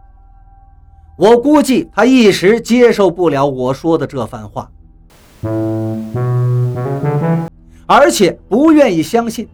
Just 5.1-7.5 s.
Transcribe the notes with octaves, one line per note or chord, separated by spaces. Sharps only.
A2
B2
B2
C#3
D3
E3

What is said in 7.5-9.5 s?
而且不愿意相信，